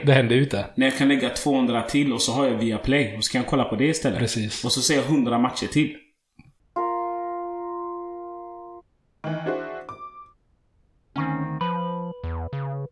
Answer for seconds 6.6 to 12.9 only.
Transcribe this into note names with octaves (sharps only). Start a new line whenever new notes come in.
F4 A#4
D#3 E3
D4 E4 F#4 G#4 C5
D6
D2 D#3 C4 C#4
F3 B4
E2
C#3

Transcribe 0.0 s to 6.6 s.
det hände ute. När jag kan lägga 200 till och så har jag via play och så kan jag kolla på det istället. Precis. Och så ser jag 100 matcher till.